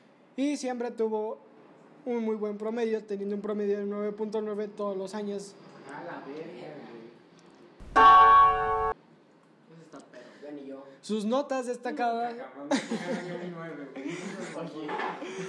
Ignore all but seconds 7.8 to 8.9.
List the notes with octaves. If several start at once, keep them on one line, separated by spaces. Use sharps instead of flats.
A4 C#5 F#5 G5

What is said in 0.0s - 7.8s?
y siempre tuvo un muy buen promedio, teniendo un promedio de 9.9 todos los años. A la